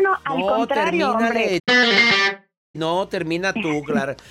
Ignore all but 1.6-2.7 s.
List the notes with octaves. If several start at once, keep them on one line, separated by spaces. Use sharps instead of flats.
B3
A#3
G3
A#3
G3